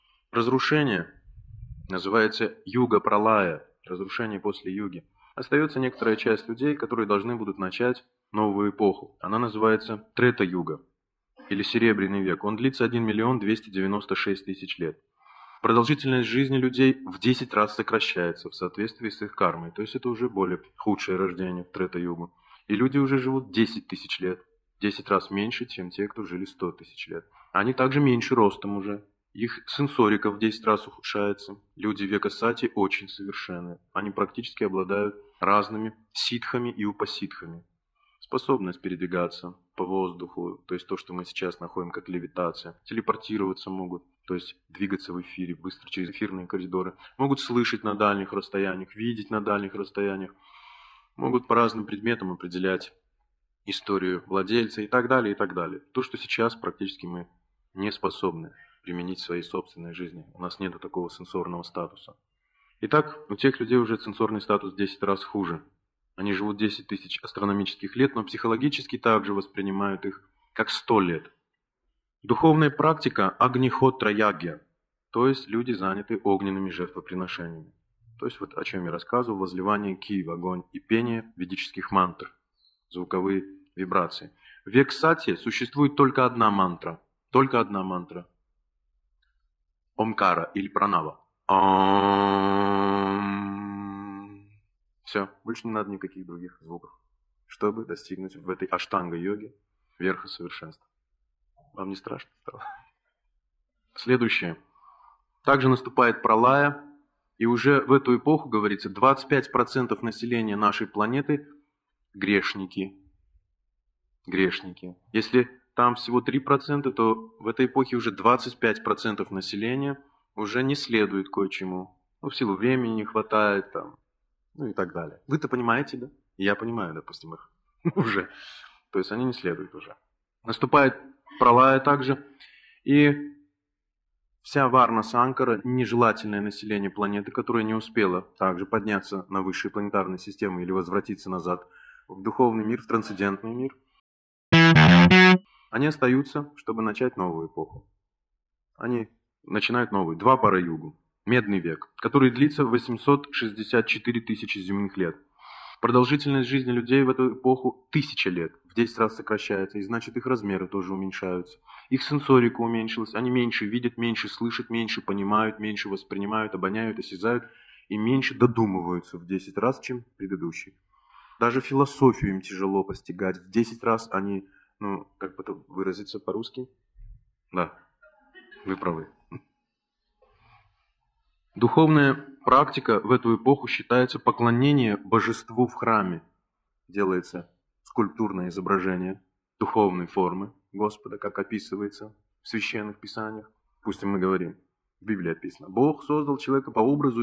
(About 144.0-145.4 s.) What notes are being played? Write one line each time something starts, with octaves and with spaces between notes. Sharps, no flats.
E3
D#2
F2
F#3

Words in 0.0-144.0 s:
разрушение называется Юга Пралая– разрушение после юги. Остается некоторая часть людей, которые должны будут начать новую эпоху. Она называется Трета-юга, или Серебряный век. Он длится 1 миллион 296 тысяч лет. Продолжительность жизни людей в 10 раз сокращается в соответствии с их кармой. То есть это уже более худшее рождение в Трета-югу. И люди уже живут 10 тысяч лет. 10 раз меньше, чем те, кто жили 100 тысяч лет. Они также меньше ростом уже. Их сенсорика в 10 раз ухудшается. Люди века сати очень совершенны. Они практически обладают разными ситхами и упаситхами. Способность передвигаться по воздуху, то есть то, что мы сейчас находим как левитация. Телепортироваться могут, то есть двигаться в эфире быстро через эфирные коридоры. Могут слышать на дальних расстояниях, видеть на дальних расстояниях. Могут по разным предметам определять историю владельца и так далее, и так далее. То, что сейчас практически мы не способны применить в своей собственной жизни. У нас нет такого сенсорного статуса. Итак, у тех людей уже сенсорный статус в 10 раз хуже. Они живут 10 тысяч астрономических лет, но психологически также воспринимают их как 100 лет. Духовная практика агнихотра ягья, то есть люди заняты огненными жертвоприношениями. То есть вот о чем я рассказывал, возливание ки в огонь и пение ведических мантр, звуковые вибрации. В Вексате существует только одна мантра, только одна мантра– Омкара или Пранава. Все, больше не надо никаких других звуков, чтобы достигнуть в этой аштанга-йоге верха совершенства. Вам не страшно? Следующее. Также наступает пролая, и уже в эту эпоху, говорится, 25% населения нашей планеты– грешники. Грешники. Если там всего 3%, то в этой эпохе уже 25% населения уже не следует кое-чему. Ну, в силу времени не хватает, там, ну и так далее. Вы-то понимаете, да? Я понимаю, допустим, их уже. То есть они не следуют уже. Наступает пролая также, и вся Варна Санкара, нежелательное население планеты, которое не успело также подняться на высшие планетарные системы или возвратиться назад в духовный мир, в трансцендентный мир,